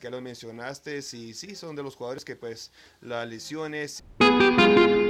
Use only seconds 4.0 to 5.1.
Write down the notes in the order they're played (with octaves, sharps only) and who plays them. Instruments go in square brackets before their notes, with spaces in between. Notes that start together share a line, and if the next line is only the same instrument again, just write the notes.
[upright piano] B3 [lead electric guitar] G#4
[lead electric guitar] G4
[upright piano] G#3 [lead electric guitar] F4
[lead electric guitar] F4